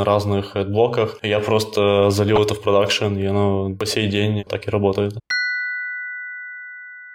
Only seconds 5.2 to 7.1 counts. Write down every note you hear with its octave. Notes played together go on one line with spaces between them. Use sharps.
F#6 B6